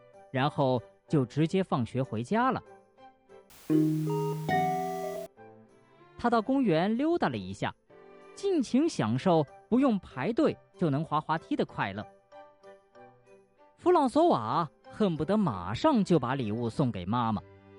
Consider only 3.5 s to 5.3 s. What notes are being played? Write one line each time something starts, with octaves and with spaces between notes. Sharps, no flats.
D#3 D#4 F4 G4
G#4 A#5
F3 C4 G4 E5 F#5 A#6
D#5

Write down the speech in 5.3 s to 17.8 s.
他到公园溜达了一下，尽情享受不用排队就能滑滑梯的快乐。弗朗索瓦恨不得马上就把礼物送给妈妈，